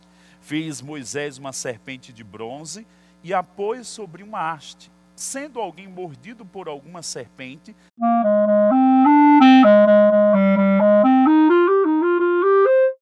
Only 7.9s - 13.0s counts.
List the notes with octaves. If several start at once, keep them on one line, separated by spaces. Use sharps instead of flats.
A#3
G#3
G#3
C4
D4
C4
G#3
G#3
G#3
G3
G3
G#3
C4
D#4
F4
G4
D#4
F4
F4
G4
C5